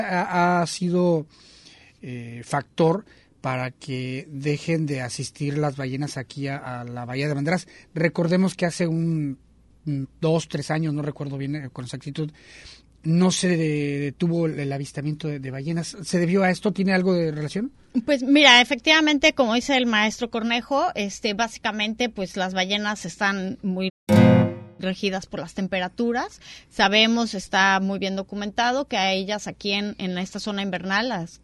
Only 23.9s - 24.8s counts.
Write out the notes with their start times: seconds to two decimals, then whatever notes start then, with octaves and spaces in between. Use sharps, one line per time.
24.09 G#2
24.12 F3
24.16 B2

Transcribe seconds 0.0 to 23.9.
ha, sido eh, factor para que dejen de asistir las ballenas aquí a, la Bahía de Banderas. Recordemos que hace un dos, tres años, no recuerdo bien eh, con exactitud, no se detuvo el avistamiento de, ballenas. ¿Se debió a esto? ¿Tiene algo de relación? Pues mira, efectivamente, como dice el maestro Cornejo, este, básicamente, pues las ballenas están muy